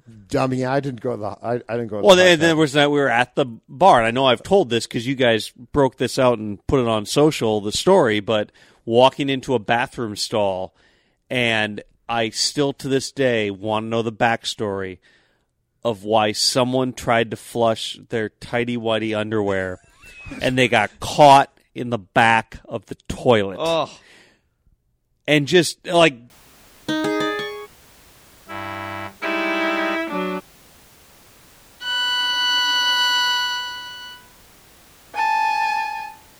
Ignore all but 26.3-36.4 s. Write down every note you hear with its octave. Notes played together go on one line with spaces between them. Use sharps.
D#4
G#4
D5
C#6
G2 E4
G3 G#3 D#4 E4
F#3 D4
B5 F#6
G#5 A5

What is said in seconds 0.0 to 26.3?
dummy. I didn't go to the. I, I didn't go. To Well, the then, tub. was that we were at the bar, and I know I've told this because you guys broke this out and put it on social, the story. But walking into a bathroom stall, and I still to this day want to know the backstory of why someone tried to flush their tidy whitey underwear, and they got caught in the back of the toilet Oh, and just like